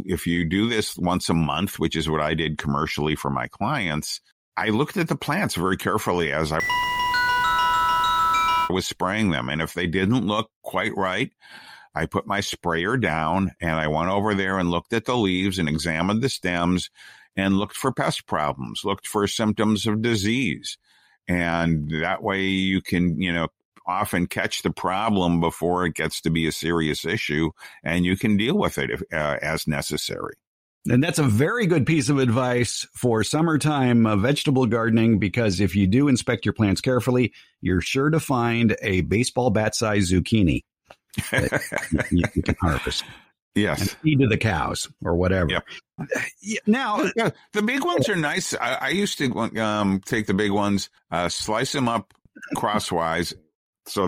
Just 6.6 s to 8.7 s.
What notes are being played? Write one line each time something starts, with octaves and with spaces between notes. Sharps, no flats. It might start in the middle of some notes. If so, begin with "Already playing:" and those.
Already playing: B6
B5
B5
B5
F#6
B5
E6
B5
E6
B5
E6
E6
E6 D7
B5